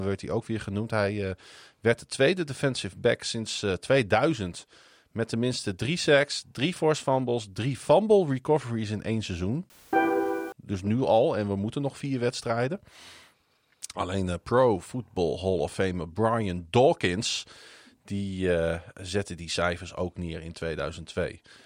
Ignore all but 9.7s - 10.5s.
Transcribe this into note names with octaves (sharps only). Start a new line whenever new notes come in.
E4 G4 B4 G5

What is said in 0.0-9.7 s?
Werd hij ook weer genoemd. Hij eh, werd de tweede defensive back sinds eh, 2000. Met tenminste drie sacks, drie forced fumbles, drie fumble recoveries in één seizoen.